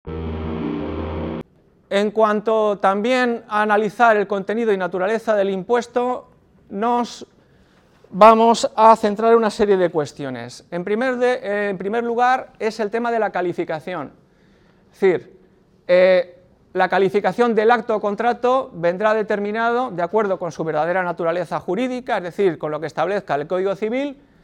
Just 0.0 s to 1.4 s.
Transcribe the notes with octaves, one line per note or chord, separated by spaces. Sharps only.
E2 G4 A#4
A#3
E3 G4 A#4
D4
E2 A4 C5
A#3 A4 C5
E3 G4 A#4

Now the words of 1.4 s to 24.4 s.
En cuanto también a analizar el contenido y naturaleza del impuesto, nos vamos a centrar en una serie de cuestiones. En primer, lugar es el tema de la calificación. Es decir, eh, la calificación del acto o contrato vendrá determinado de acuerdo con su verdadera naturaleza jurídica, es decir, con lo que establezca el Código Civil,